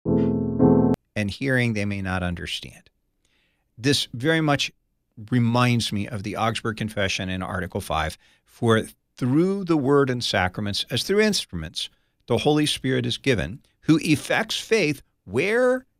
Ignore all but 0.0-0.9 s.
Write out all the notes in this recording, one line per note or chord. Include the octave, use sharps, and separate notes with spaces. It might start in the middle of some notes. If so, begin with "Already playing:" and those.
E2 B2 A3 C4
E2 B2 A3 C4